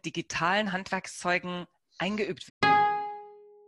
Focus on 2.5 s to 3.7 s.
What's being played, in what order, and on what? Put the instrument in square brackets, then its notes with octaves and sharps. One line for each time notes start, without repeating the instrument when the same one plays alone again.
[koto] G#4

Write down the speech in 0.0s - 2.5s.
digitalen Handwerkszeugen eingeübt